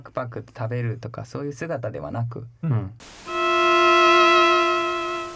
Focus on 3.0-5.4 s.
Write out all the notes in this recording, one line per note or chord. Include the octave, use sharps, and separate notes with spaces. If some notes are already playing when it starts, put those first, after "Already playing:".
F4 E5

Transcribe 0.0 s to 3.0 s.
パクパクって食べるとかそういう姿ではなくううんん。